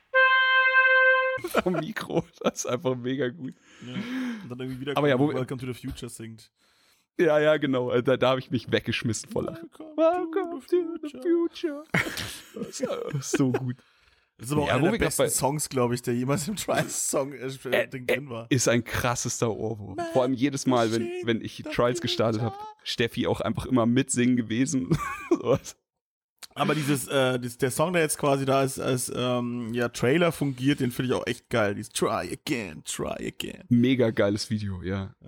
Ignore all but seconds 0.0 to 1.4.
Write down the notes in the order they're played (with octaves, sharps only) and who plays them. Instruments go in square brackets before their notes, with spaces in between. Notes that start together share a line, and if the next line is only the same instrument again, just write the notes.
[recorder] C5